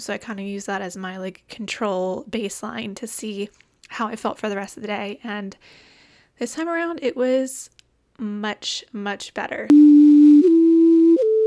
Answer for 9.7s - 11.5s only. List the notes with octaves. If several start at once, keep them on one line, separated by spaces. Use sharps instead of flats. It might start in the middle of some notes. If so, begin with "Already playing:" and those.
Already playing: D4
F#4
E4
C5
A4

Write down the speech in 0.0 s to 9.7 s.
So I kind of use that as my like control baseline to see how I felt for the rest of the day. And this time around, it was much, much better.